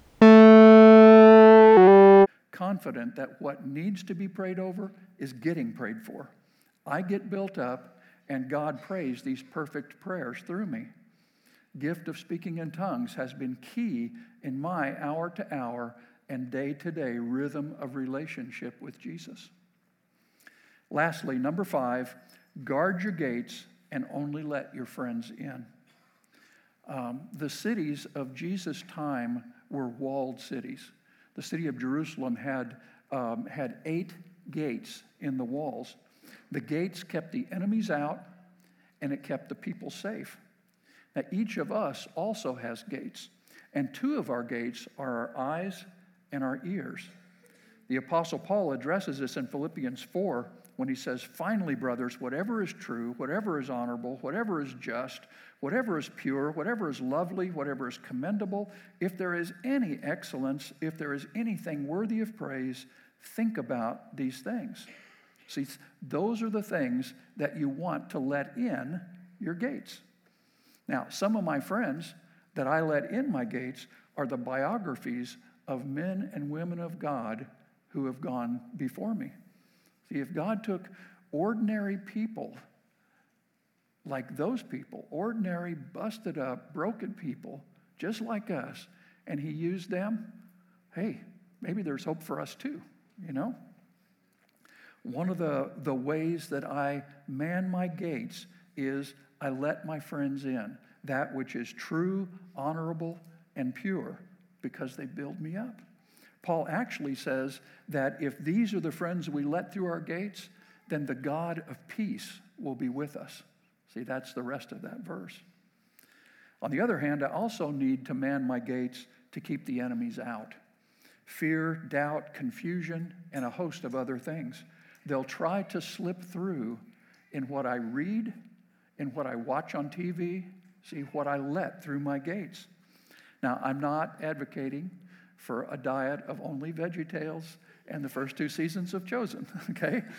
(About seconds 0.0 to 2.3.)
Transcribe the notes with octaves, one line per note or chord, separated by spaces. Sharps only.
A3
F#3
G3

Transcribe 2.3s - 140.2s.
confident that what needs to be prayed over is getting prayed for. I get built up and God prays these perfect prayers through me. Gift of speaking in tongues has been key in my hour to hour and day to day rhythm of relationship with Jesus. Lastly, number five, guard your gates and only let your friends in. Um, the cities of Jesus' time were walled cities. The city of Jerusalem had, um, had eight gates in the walls. The gates kept the enemies out and it kept the people safe. Now, each of us also has gates, and two of our gates are our eyes and our ears. The Apostle Paul addresses this in Philippians 4 when he says, Finally, brothers, whatever is true, whatever is honorable, whatever is just, whatever is pure, whatever is lovely, whatever is commendable, if there is any excellence, if there is anything worthy of praise, think about these things. See, those are the things that you want to let in your gates. Now, some of my friends that I let in my gates are the biographies of men and women of God who have gone before me. See, if God took ordinary people like those people, ordinary, busted up, broken people, just like us, and He used them, hey, maybe there's hope for us too, you know? One of the, the ways that I man my gates is I let my friends in, that which is true, honorable, and pure, because they build me up. Paul actually says that if these are the friends we let through our gates, then the God of peace will be with us. See, that's the rest of that verse. On the other hand, I also need to man my gates to keep the enemies out fear, doubt, confusion, and a host of other things. They'll try to slip through in what I read, in what I watch on TV, see, what I let through my gates. Now, I'm not advocating for a diet of only Veggie Tales and the first two seasons of Chosen, okay?